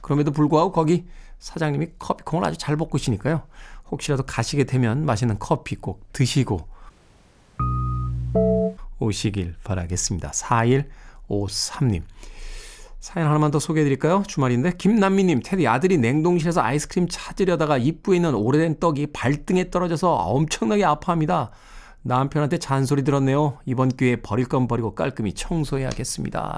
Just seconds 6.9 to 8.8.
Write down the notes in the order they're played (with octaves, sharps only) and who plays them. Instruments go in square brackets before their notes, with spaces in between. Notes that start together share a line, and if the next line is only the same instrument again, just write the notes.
[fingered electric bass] B1 [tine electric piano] D#6
[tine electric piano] F#3 A4 E5